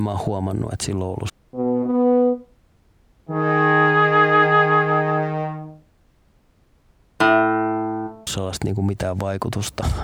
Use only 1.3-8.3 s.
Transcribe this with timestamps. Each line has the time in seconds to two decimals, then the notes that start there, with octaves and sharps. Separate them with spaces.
1.54 B2
1.86 B3
3.30 D#3 G#4
7.20 A2